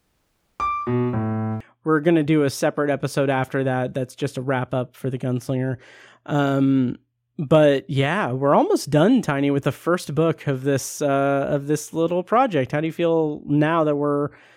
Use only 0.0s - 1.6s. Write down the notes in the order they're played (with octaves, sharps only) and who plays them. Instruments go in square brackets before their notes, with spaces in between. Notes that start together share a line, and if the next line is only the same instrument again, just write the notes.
[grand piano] D6
B2
A2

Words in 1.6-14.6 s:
we're gonna do a separate episode after that. That's just a wrap up for the Gunslinger. Um, but yeah, we're almost done, Tiny, with the first book of this uh, of this little project. How do you feel now that we're